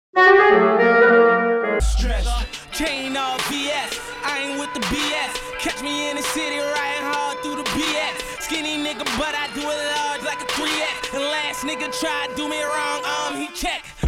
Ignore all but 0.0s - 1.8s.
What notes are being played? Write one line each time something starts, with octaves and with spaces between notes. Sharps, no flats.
F#4
G4
G#4
A2 F#3 A3 A4
A#3 A#4
B4
A2 F#3 A#3 A#4
A2 G#3 G#4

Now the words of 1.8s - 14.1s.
stress. Chain all BS, I ain't with the BS. Catch me in the city riding hard through the BX. Skinny nigga, but I do it large like a 3X. And last nigga tried do me wrong, um, he checked.